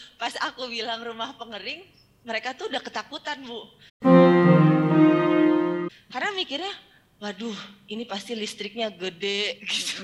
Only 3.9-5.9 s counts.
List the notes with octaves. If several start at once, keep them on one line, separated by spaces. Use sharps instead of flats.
F3 C4
D#3 C4
F3 D#4